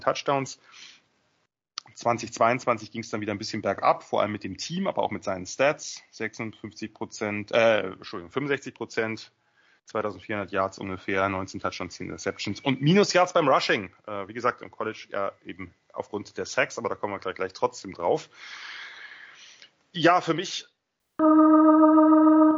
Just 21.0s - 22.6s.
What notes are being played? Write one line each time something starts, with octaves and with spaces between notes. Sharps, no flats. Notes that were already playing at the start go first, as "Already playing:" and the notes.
D#4